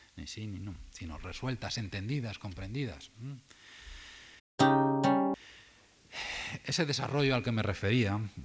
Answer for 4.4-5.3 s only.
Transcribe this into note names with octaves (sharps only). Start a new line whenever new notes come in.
C#3 D#4 G4
G3 C#4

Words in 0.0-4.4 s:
ni sí ni no, sino resueltas, entendidas, comprendidas.